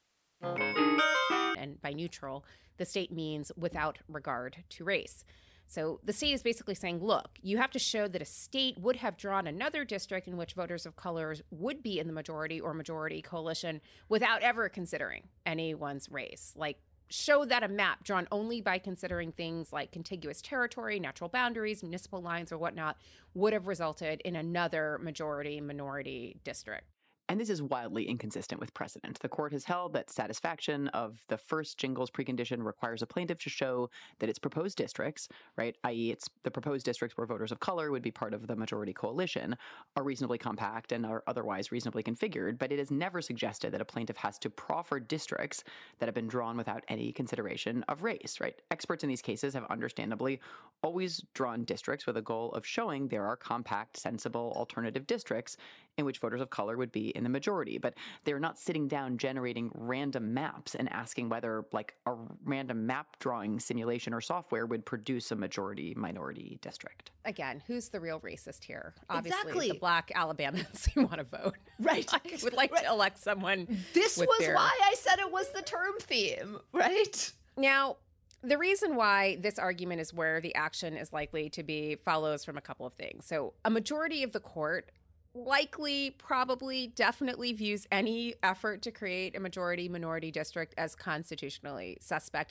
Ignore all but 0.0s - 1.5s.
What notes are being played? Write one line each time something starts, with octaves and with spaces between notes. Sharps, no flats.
C#2 F3
G#2 C#3 C5 C#7
D4 D#4 G#4 A#4
D#4 D5 D#6 F6 G6
C5
E4 G4 F#5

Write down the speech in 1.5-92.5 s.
And by neutral, the state means without regard to race. So the state is basically saying, look, you have to show that a state would have drawn another district in which voters of colors would be in the majority or majority coalition without ever considering anyone's race. Like, show that a map drawn only by considering things like contiguous territory, natural boundaries, municipal lines, or whatnot would have resulted in another majority minority district. And this is wildly inconsistent with precedent. The court has held that satisfaction of the first Gingles precondition requires a plaintiff to show that its proposed districts, right, i.e., it's the proposed districts where voters of color would be part of the majority coalition, are reasonably compact and are otherwise reasonably configured. But it has never suggested that a plaintiff has to proffer districts that have been drawn without any consideration of race, right? Experts in these cases have understandably always drawn districts with a goal of showing there are compact, sensible alternative districts in which voters of color would be in the majority. But they're not sitting down generating random maps and asking whether, like, a random map drawing simulation or software would produce a majority minority district. Again, who's the real racist here? Obviously, exactly. the black Alabamans who want to vote. Right. like, would like right. to elect someone. This was their... why I said it was the term theme, right? Now, the reason why this argument is where the action is likely to be follows from a couple of things. So, a majority of the court likely, probably, definitely views any effort to create a majority minority district as constitutionally suspect,